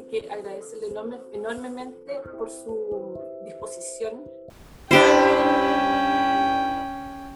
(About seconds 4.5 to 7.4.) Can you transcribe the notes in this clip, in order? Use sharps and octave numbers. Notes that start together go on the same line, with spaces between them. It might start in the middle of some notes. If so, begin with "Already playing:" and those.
G2 C#4 D4 E4 G4 C5 G5